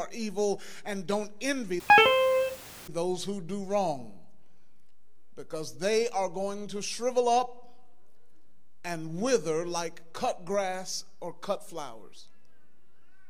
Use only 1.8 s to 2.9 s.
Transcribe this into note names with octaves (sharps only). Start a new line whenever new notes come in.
G#5
A4
C5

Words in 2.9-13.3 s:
those who do wrong, because they are going to shrivel up and wither like cut grass or cut flowers.